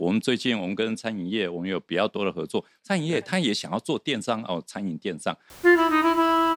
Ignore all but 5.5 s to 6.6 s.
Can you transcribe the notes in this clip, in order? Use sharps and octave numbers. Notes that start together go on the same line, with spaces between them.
F4
E4
D#4
E4
E4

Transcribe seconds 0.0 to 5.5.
我们最近我们跟餐饮业，我们有比较多的合作。餐饮业它也想要做电商哦，餐饮电商。